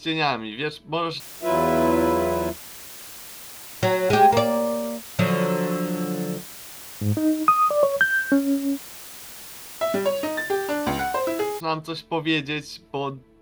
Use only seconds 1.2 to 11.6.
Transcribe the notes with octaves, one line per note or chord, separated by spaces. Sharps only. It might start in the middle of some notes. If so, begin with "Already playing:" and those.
E2 F#3 E4 F4 B4 E5
F#3
G#3 G4
A#3 D5
D3 F3 F#3
G#2
D#4
D#6
D5
C#5
G6
C#4
E5
G3
C#5
D#4
A6
G4
D4
C#2
F#5
C5
E4
G#4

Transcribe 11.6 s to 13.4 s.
nam coś powiedzieć, bo